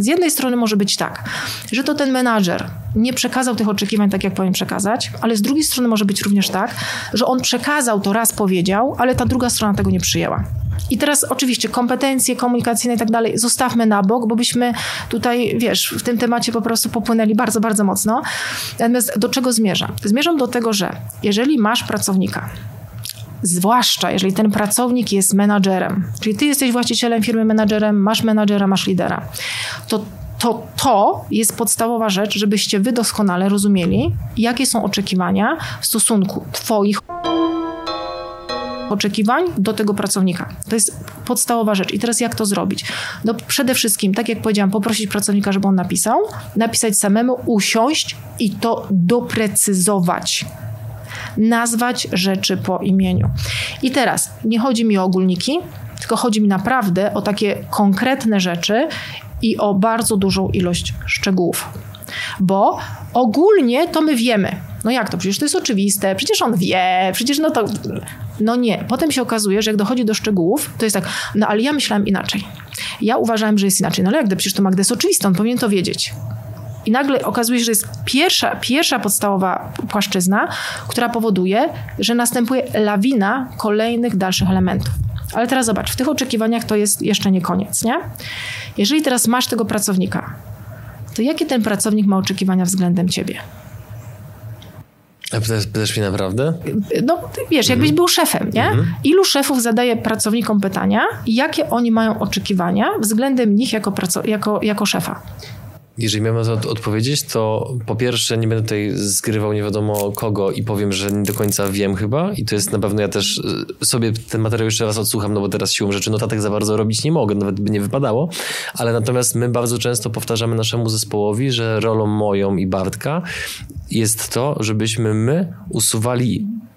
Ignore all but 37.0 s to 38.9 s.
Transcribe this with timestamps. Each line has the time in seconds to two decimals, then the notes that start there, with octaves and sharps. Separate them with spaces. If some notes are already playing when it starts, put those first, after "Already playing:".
37.09 F4
37.24 E4 A#4 D5 G5 C6
37.87 F4 C5 D#5 G#5 C#6 E6
38.49 B3 C5 D#5 G#5 C#6 E6